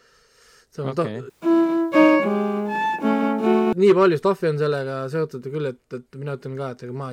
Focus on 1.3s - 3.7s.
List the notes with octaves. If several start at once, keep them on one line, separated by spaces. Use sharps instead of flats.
E4
D#4 C#5
G#3 G4
A5
A3 C#4
A3 F#4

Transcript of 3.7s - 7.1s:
nii palju stuff'i on sellega seotud küll, et, et mina ütlen ka, et ega ma